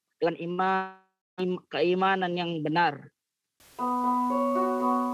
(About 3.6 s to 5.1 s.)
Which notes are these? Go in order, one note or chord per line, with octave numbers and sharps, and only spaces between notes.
B3
B3
C#5
F#4
B3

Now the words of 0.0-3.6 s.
dengan iman im- keimanan yang benar.